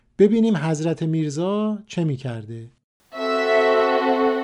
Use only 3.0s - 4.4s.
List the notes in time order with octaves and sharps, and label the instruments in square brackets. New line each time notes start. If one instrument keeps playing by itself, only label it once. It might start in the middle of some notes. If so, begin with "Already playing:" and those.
[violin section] C4 F#4 A4 E5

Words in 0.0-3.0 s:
ببینیم حضرت میرزا چه می‌کرده.